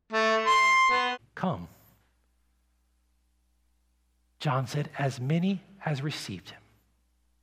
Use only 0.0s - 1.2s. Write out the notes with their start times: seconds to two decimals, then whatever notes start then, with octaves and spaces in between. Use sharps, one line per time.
0.13 A3
0.47 C6
0.90 B3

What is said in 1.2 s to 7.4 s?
come. John said, As many as received him,